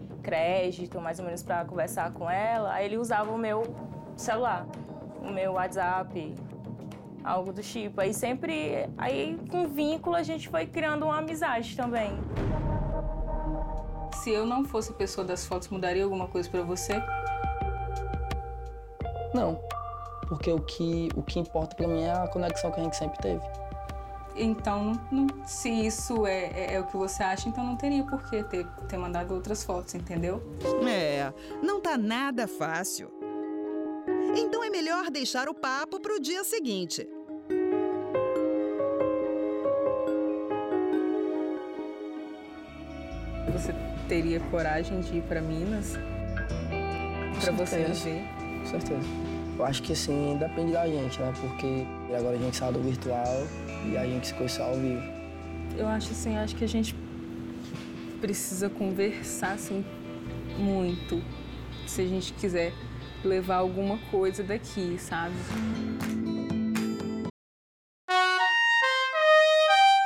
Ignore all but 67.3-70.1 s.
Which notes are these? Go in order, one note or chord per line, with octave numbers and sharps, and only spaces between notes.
F#4
A#5
C5
D#5
G5